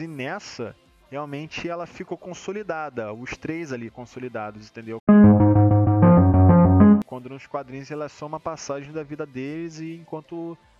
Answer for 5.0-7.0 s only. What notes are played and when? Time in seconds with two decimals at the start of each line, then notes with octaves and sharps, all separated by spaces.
5.09 G#3
5.24 G#2
5.40 G#2
5.55 G#2
5.71 G#2
5.87 G#2
6.02 F3
6.17 F#2
6.34 F#2
6.49 F3
6.65 F#2
6.80 G#3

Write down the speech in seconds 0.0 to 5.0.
E nessa, realmente ela ficou consolidada, os três ali consolidados, entendeu?